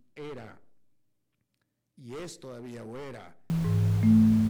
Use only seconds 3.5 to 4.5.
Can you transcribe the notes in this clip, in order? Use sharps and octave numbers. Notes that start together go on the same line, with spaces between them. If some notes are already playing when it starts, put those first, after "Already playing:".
Already playing: E3
G#2
A3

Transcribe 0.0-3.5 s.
era, y es todavía o era,